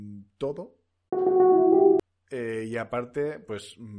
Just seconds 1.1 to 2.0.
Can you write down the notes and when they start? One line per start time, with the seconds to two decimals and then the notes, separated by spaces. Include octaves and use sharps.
1.13 F#4
1.27 F#4
1.40 F#4
1.52 E4
1.72 G4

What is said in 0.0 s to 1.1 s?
todo.